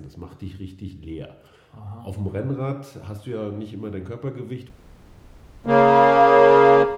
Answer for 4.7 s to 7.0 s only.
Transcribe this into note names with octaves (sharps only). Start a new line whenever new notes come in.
C#3 A#3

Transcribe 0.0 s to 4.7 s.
Das macht dich richtig leer. Aha. Auf dem Rennrad hast du ja nicht immer dein Körpergewicht,